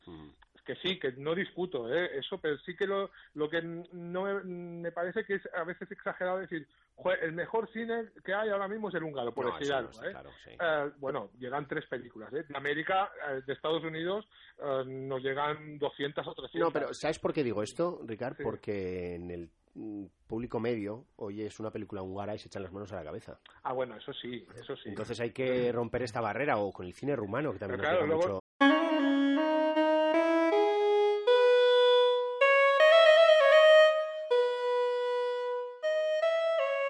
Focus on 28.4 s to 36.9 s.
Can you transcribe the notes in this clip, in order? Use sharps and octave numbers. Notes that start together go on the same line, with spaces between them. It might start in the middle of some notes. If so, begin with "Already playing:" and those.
C#4
D#4
E4
D#4
C#4
D#4
D#4
E4
G#4
B4
C#5
D#5
E5
D#5
E5
D#5
C#5
D#5
B4
D#5
E5
C#5